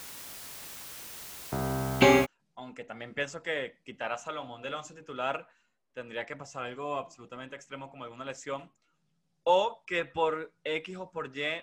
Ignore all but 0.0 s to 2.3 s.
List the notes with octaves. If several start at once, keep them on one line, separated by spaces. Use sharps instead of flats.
C2
C4 C#4 G4 G#4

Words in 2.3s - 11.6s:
aunque también pienso que quitar a Salomón del once titular tendría que pasar algo absolutamente extremo como alguna lesión, o que por X o por Y